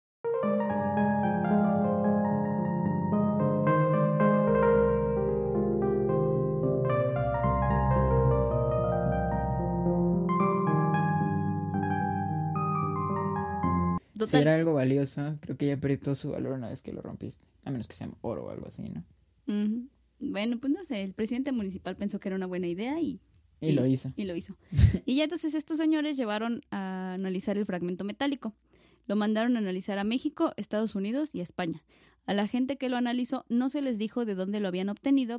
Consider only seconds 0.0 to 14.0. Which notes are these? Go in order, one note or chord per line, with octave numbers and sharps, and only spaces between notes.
A#4
C5
G#3 D5
A#5
G2 G#5
G#3 G#5
F3 G5
F5
G#3
D5
G2
C5
G#3 G#5
A#5
D3
A#5
F3
A#5
G2 A#5
G#3 D#5
D3 C5
D#3 C5
G#3 D5
G#3 C5
C2 A#4
C5
A#4
C2
C2
G4
C3 G#4
G#3 F4
C3 G4
D#3 C5
C3
C3 D5
C5
A#2 D5
C2 F5
A#5
C2 C6
G#5
C2 A#5
C5
C2
A#4
C2
D5
A#2 D#5
D#5
F3
F5
G5
C2
G5
C2 A#5
F3
F3
G3
C6
G3 D6
D#3 G#5
G2 G#5
G2
G2
G2 G5
G#5
G5
G2
D#3
G3 D#6
D6
G2
C6
G3
A#5
F2 G#5
F2 C6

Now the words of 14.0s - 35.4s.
Si era algo valioso, creo que ya perdió todo su valor una vez que lo rompiste. A menos que sea oro o algo así, ¿no? Bueno, pues no sé, el presidente municipal pensó que era una buena idea y... Y lo hizo. Y lo hizo. y ya entonces estos señores llevaron a analizar el fragmento metálico. Lo mandaron a analizar a México, Estados Unidos y a España. A la gente que lo analizó no se les dijo de dónde lo habían obtenido